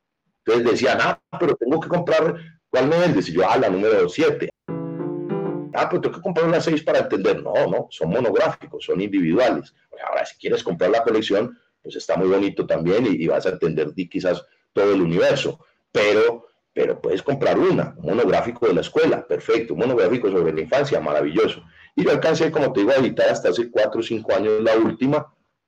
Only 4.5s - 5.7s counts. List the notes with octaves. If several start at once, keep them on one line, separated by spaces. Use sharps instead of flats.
C#3 E3
D3 F3
E3 G3
D3 F3